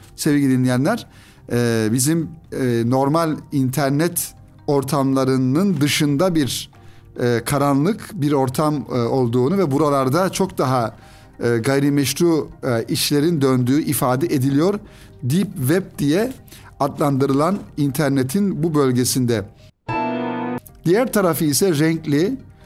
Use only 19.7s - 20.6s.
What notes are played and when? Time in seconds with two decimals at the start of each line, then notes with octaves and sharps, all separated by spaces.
19.89 B2 F3 A#3 B3 D4 E4 A5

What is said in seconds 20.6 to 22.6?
Diğer tarafı ise renkli,